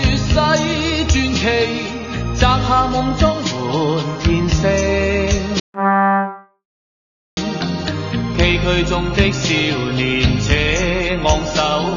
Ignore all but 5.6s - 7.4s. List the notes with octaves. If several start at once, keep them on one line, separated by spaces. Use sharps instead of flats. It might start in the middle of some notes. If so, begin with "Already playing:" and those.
G3